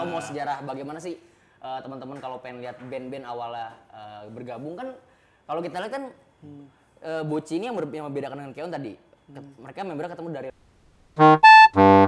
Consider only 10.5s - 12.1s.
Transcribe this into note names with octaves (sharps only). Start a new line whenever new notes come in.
D#3
A5
G2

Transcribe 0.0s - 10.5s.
atau mau sejarah bagaimana sih eh, teman-teman kalau pengen lihat band-band awalnya eh, bergabung kan kalau kita lihat kan eh, Boci ini yang, ber- yang membedakan dengan Keon tadi Ket- mereka membernya ketemu dari